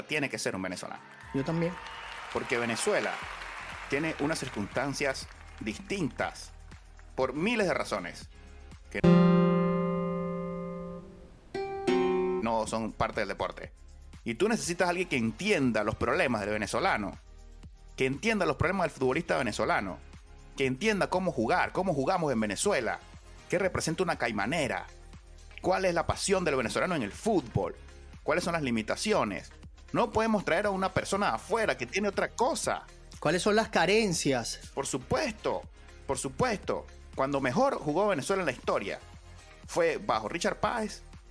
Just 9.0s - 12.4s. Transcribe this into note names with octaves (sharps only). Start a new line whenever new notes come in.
F3 G3
G4
F#3 C4 C#6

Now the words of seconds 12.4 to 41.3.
no son parte del deporte. Y tú necesitas a alguien que entienda los problemas del venezolano, que entienda los problemas del futbolista venezolano que entienda cómo jugar, cómo jugamos en Venezuela, qué representa una caimanera, cuál es la pasión del venezolano en el fútbol, cuáles son las limitaciones. No podemos traer a una persona afuera que tiene otra cosa. ¿Cuáles son las carencias? Por supuesto, por supuesto. Cuando mejor jugó Venezuela en la historia fue bajo Richard Páez